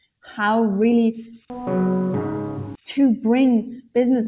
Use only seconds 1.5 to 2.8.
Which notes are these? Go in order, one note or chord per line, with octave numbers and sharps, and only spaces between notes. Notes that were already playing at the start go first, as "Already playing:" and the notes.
Already playing: B3
C#3 F#3
G#2 C#3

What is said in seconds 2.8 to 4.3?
to bring business